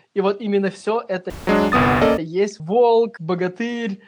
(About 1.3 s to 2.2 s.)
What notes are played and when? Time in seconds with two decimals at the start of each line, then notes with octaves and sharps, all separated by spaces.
1.47 F#3 G#3 D4
1.72 G1 C2 B3 D#6 A6
2.01 A#3 C#4 A4 D5 D#5